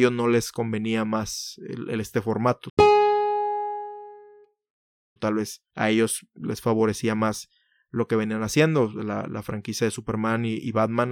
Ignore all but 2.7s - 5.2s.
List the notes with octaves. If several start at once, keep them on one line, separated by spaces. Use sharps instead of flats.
G#4 G#5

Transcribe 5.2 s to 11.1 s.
Tal vez a ellos les favorecía más lo que venían haciendo. La, franquicia de Superman y, Batman,